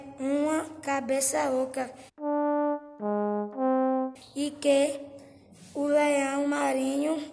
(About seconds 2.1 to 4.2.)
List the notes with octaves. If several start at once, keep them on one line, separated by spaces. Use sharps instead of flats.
D4
G#3
C4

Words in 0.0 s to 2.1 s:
uma cabeça oca